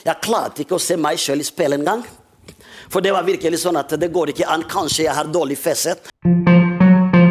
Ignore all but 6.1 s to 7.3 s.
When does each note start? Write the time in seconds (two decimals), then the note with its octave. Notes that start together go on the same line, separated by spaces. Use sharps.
6.25 F3
6.47 F3
6.80 F#3
7.13 F3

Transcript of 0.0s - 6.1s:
Jeg klarte ikke å se meg sjøl i speilet engang. For det var virkelig sånn at det går ikke an. Kanskje jeg har dårlig feset.